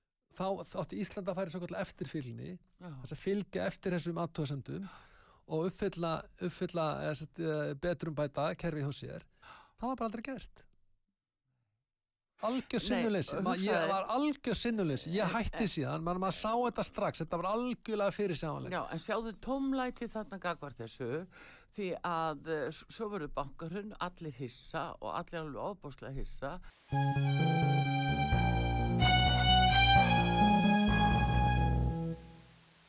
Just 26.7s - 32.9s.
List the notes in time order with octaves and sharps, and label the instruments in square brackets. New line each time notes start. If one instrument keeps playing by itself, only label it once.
[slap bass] C#3 [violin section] G#5
[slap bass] C#3
[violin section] G5
[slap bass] E3
C#3
C#3
D2
A#1
F3
A#2
[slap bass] B1 [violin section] F#5
[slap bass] B1
[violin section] F#5
[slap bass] B1
[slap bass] A#1 [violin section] G5
[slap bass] A#1
[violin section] G#5
[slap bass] F3
G#3
G#3
A1
B1
B1
E3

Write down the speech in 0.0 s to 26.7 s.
þá þátti Ísland að færi svo kallar eftirfylgni þess að fylgja eftir þessum aðtöðsendum og uppfylla, uppfylla sagt, eh, betrumbæta kerfið hjá sér. Það var bara aldrei gert algjör sinnuleysi. Ég var algjör sinnuleysi. Ég hætti síðan, maður maður sá þetta strax. Þetta var algjörlega fyrir Já, en sjáðu tómlæti þarna gagvart þessu því að eh, svo verður bankarhund allir hissa og allir alveg ofbáslega hissa.